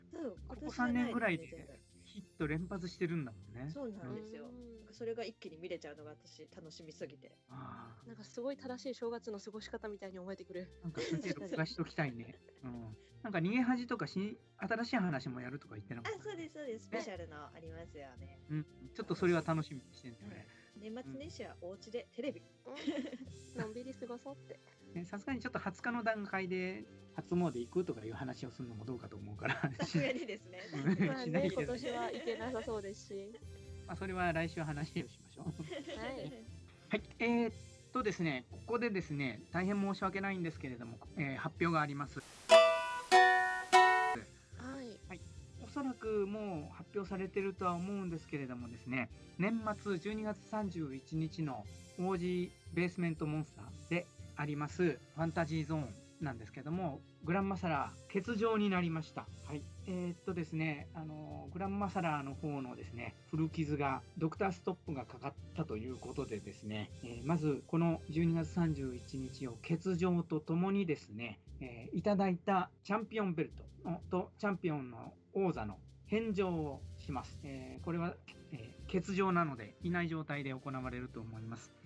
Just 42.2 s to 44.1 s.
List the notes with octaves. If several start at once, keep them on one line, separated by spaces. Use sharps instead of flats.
B4 E5 B5 D6
F#4 B4 F#5 A5
F#4 A4 F#5 B5